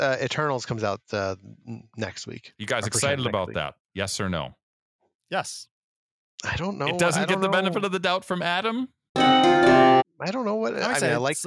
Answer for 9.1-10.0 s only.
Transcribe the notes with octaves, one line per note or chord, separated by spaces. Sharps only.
C4 D#4 F#5
F4
C3 D5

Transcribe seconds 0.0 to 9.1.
Uh, Eternals comes out uh, next week. You guys excited about week. that? Yes or no? Yes. I don't know. it doesn't I get don't the know- benefit of the doubt from Adam.